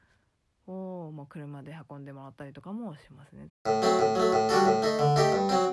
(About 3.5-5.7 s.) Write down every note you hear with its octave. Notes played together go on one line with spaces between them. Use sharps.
A2
F#3 A3 C4
A2
F#3 A3
A2
G3 D4 F#4 A4
A2
A3 D#4
D3
A3 D#4 G4
G2
F#3 C4